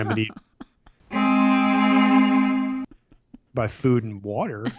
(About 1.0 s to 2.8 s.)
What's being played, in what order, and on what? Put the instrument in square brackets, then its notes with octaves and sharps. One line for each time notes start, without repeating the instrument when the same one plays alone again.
[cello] G#3 C4